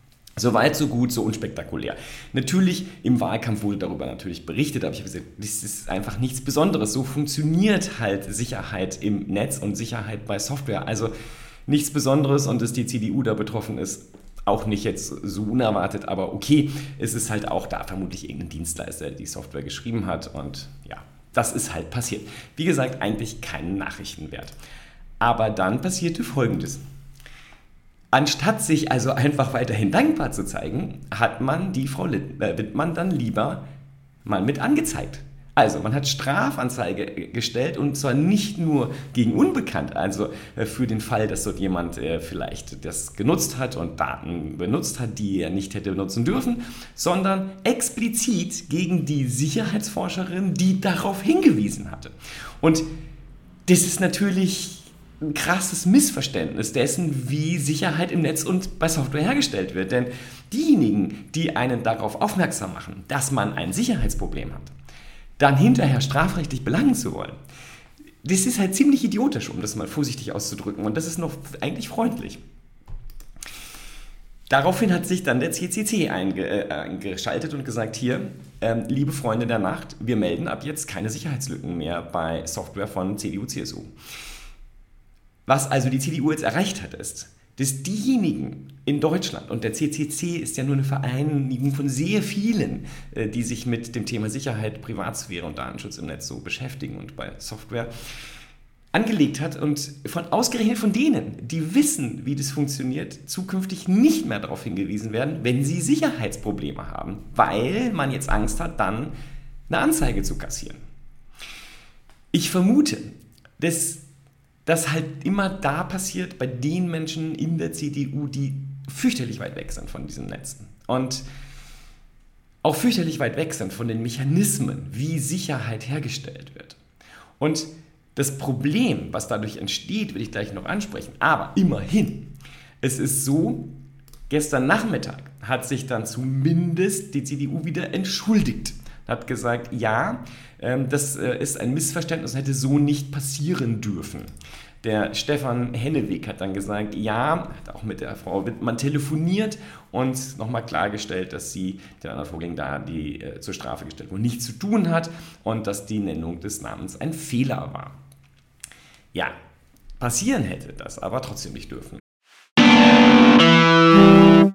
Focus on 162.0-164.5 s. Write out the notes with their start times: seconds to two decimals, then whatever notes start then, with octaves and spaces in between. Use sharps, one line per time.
162.59 A#3 B3 D4
163.40 E3
163.92 G3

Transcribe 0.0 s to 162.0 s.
Soweit, so gut, so unspektakulär. Natürlich, im Wahlkampf wurde darüber natürlich berichtet, aber ich habe gesagt, das ist einfach nichts Besonderes. So funktioniert halt Sicherheit im Netz und Sicherheit bei Software. Also nichts Besonderes und dass die CDU da betroffen ist, auch nicht jetzt so unerwartet, aber okay, es ist halt auch da vermutlich irgendein Dienstleister, der die Software geschrieben hat und ja, das ist halt passiert. Wie gesagt, eigentlich keinen Nachrichtenwert. Aber dann passierte Folgendes. Anstatt sich also einfach weiterhin dankbar zu zeigen, hat man die Frau äh, Wittmann dann lieber mal mit angezeigt. Also, man hat Strafanzeige gestellt und zwar nicht nur gegen Unbekannt, also äh, für den Fall, dass dort jemand äh, vielleicht das genutzt hat und Daten benutzt hat, die er nicht hätte benutzen dürfen, sondern explizit gegen die Sicherheitsforscherin, die darauf hingewiesen hatte. Und das ist natürlich ein krasses Missverständnis dessen, wie Sicherheit im Netz und bei Software hergestellt wird. Denn diejenigen, die einen darauf aufmerksam machen, dass man ein Sicherheitsproblem hat, dann hinterher strafrechtlich belangen zu wollen, das ist halt ziemlich idiotisch, um das mal vorsichtig auszudrücken. Und das ist noch eigentlich freundlich. Daraufhin hat sich dann der CCC äh, eingeschaltet und gesagt, hier, ähm, liebe Freunde der Nacht, wir melden ab jetzt keine Sicherheitslücken mehr bei Software von CDU, CSU. Was also die CDU jetzt erreicht hat, ist, dass diejenigen in Deutschland, und der CCC ist ja nur eine Vereinigung von sehr vielen, äh, die sich mit dem Thema Sicherheit, Privatsphäre und Datenschutz im Netz so beschäftigen und bei Software, angelegt hat und von ausgerechnet von denen, die wissen, wie das funktioniert, zukünftig nicht mehr darauf hingewiesen werden, wenn sie Sicherheitsprobleme haben, weil man jetzt Angst hat, dann eine Anzeige zu kassieren. Ich vermute, dass das halt immer da passiert bei den Menschen in der CDU, die fürchterlich weit weg sind von diesen Netzen. Und auch fürchterlich weit weg sind von den Mechanismen, wie Sicherheit hergestellt wird. Und das Problem, was dadurch entsteht, will ich gleich noch ansprechen. Aber immerhin, es ist so, gestern Nachmittag hat sich dann zumindest die CDU wieder entschuldigt. Hat gesagt, ja, ähm, das äh, ist ein Missverständnis, hätte so nicht passieren dürfen. Der Stefan Henneweg hat dann gesagt, ja, hat auch mit der Frau Wittmann telefoniert und nochmal klargestellt, dass sie den anderen Vorgängen da die äh, zur Strafe gestellt wurde, nichts zu tun hat und dass die Nennung des Namens ein Fehler war. Ja, passieren hätte das aber trotzdem nicht dürfen.